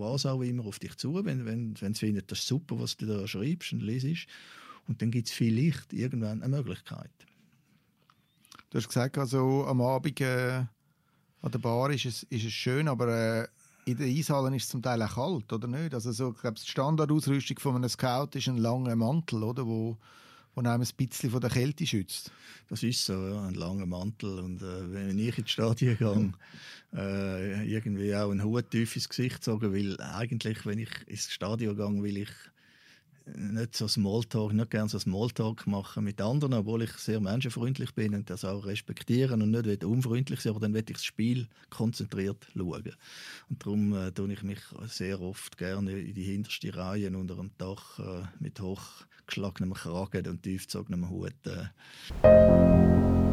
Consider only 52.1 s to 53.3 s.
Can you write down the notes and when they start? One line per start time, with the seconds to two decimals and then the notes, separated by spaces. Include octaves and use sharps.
52.24 F1 C5 D#5
52.48 F2
52.73 F1
52.97 F2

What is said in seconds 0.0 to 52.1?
was auch immer auf dich zu, wenn, wenn, wenn sie finden, das ist super, was du da schreibst und lesest und dann gibt es vielleicht irgendwann eine Möglichkeit. Du hast gesagt, also am Abend äh, an der Bar ist es, ist es schön, aber äh, in den Eishallen ist es zum Teil auch kalt, oder nicht? Also so, ich glaube, die Standardausrüstung von einem Scout ist ein langer Mantel, oder? Wo, wo einem ein bisschen von der Kälte schützt. Das ist so, ja, ein langer Mantel. Und äh, wenn ich ins Stadion gehe, äh, irgendwie auch einen Hut tief ins Gesicht zogen, weil eigentlich, wenn ich ins Stadion gehe, will ich nicht so Smalltalk, nicht gerne so Smalltalk machen mit anderen, obwohl ich sehr menschenfreundlich bin und das auch respektieren und nicht unfreundlich sein, aber dann will ich das Spiel konzentriert schauen. Und darum äh, tue ich mich sehr oft gerne in die hinterste Reihe unter dem Dach äh, mit hochgeschlagenem Kragen und tiefgezogenem Hut äh,